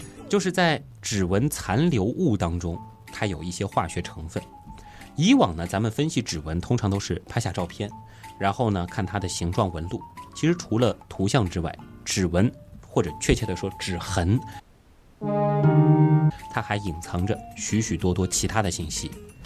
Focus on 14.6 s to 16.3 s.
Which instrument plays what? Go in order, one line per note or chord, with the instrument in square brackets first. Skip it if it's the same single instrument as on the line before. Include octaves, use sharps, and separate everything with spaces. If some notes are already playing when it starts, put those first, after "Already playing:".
[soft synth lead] D3 [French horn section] G#3
[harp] D#3 [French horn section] D#4 G4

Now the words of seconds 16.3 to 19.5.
它还隐藏着许许多多其他的信息。